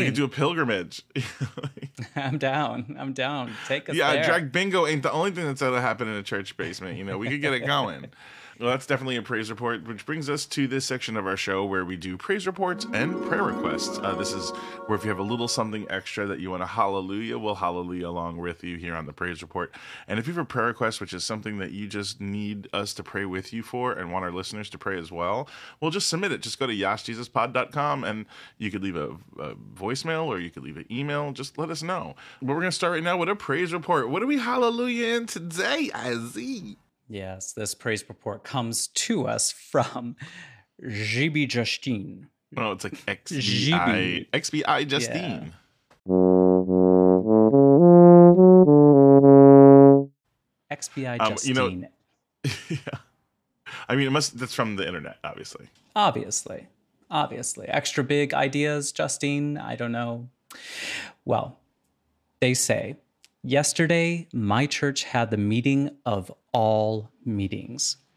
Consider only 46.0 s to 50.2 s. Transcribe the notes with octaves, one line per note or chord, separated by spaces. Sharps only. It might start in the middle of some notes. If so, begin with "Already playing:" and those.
F#2
F#2
A2
C#3
F3
F#3
D3
C#3
C#3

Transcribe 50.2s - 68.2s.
XBI Um, you know- Justine. I mean, it must. That's from the internet, obviously. obviously. Obviously. Extra big ideas, Justine. I don't know. Well, they say yesterday my church had the meeting of all meetings.